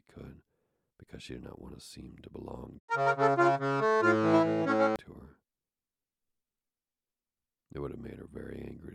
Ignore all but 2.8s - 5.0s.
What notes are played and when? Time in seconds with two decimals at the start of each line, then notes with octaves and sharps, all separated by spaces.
2.90 A#4
2.96 C#3
3.06 A#4
3.17 C#3 A4
3.38 C#3 F4
3.59 C#3
3.80 A3
4.02 A2 F4
4.23 E3
4.33 E4
4.44 A2
4.65 A2 C#4
4.79 C#4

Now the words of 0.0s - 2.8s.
could because she did not want to seem to belong